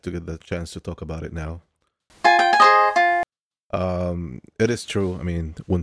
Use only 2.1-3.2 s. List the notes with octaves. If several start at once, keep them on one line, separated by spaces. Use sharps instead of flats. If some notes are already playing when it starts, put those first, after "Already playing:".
F4 G#5
G5
G#5
G#4 C5 D#5
F4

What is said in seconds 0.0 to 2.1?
to get the chance to talk about it now.